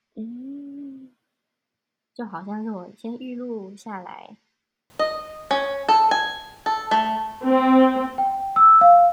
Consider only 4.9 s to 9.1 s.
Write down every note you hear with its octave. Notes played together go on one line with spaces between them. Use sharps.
D#5
C#4
A4
G#5
A4
A3
C4
G5
E6
F5